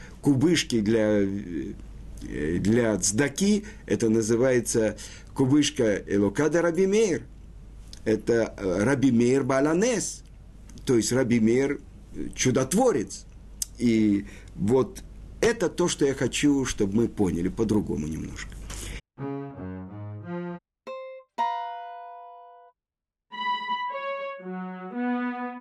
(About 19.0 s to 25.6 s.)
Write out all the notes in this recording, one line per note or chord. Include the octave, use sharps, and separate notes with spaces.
C#3
F#2
G#2
F3
C5
B4 F5 A#5
B5
C#5
F#3
B3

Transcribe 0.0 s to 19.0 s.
кубышки для, э, для цдаки, это называется кубышка Элокада Рабимейр– это э, Раби Мейр Баланес, то есть Раби Мейр э, чудотворец. И вот это то, что я хочу, чтобы мы поняли по-другому немножко.